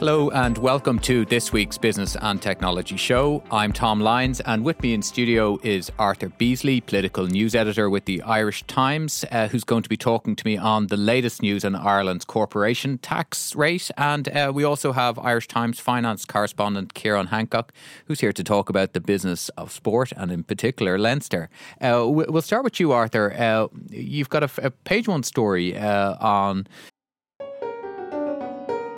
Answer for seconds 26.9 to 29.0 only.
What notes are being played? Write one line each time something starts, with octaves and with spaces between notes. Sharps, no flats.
C#5
A#4
G4
F#4
D4
C#4
B3
A#4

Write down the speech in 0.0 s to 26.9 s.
Hello and welcome to this week's Business and Technology Show. I'm Tom Lyons, and with me in studio is Arthur Beesley, political news editor with the Irish Times, uh, who's going to be talking to me on the latest news on Ireland's corporation tax rate. And uh, we also have Irish Times finance correspondent Ciarán Hancock, who's here to talk about the business of sport and, in particular, Leinster. Uh, we'll start with you, Arthur. Uh, you've got a, a, page one story uh, on